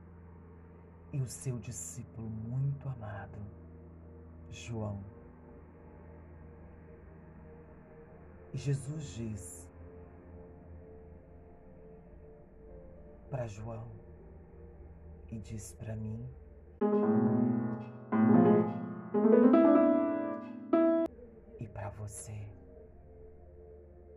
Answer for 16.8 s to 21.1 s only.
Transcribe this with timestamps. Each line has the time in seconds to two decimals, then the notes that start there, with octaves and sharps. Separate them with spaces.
16.81 G#3
16.92 G#3
17.03 A2
17.14 B2
17.26 B2
18.12 A2
18.22 B2
18.29 G#3
18.34 F3
18.45 G#3
19.14 G#3
19.24 A3
19.32 B3
19.43 C4
19.53 E4
19.64 D4
19.75 E4
20.73 E4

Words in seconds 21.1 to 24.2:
e para você.